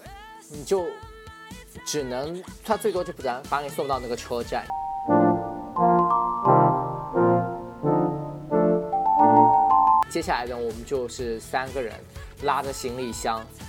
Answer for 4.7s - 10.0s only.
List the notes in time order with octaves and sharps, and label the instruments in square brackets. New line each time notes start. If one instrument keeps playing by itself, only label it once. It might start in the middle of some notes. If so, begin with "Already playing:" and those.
Already playing: [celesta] G5 A#5
[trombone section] A2 F3 A#3 D4
[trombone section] F3 A#3 F4 [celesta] A5 C6
[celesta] C6
A#5 D6
[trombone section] C3 D#3 G3 C4 F4 [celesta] A5 C6
[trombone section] A#2 F3 C4 F4 A#4
D3 F3 C4 D#4 A4
F3 A3 D4 A4
[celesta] G5
A5
[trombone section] A#2 A3 D4 [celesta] G5 A#5
[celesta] G5 A#5
G5 A#5
A5 C6
A5 C6